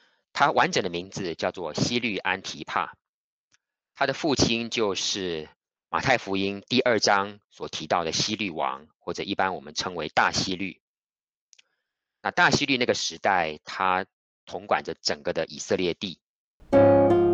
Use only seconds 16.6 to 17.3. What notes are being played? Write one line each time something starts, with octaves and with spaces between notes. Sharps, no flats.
G#2 F3 C#4
F4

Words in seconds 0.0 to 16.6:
他完整的名字叫做希律安提帕，他的父亲就是马太福音第二章所提到的希律王，或者一般我们称为大希律。那大希律那个时代，他统管着整个的以色列地，